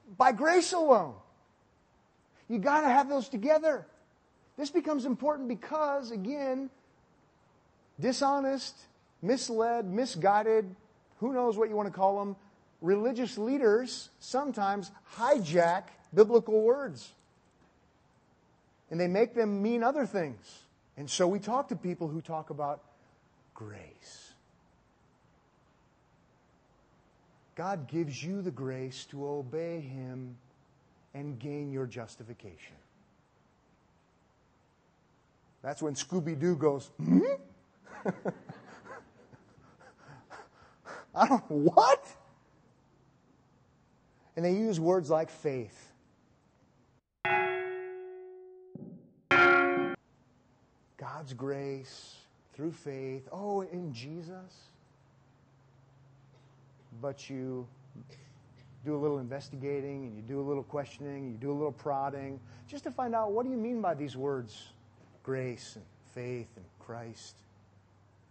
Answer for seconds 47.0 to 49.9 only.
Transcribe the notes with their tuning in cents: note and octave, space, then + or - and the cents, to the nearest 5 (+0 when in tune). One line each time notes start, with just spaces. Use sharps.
F#4 +0 E5 +40 G#5 +0
C#4 +0 F4 +30 G5 -10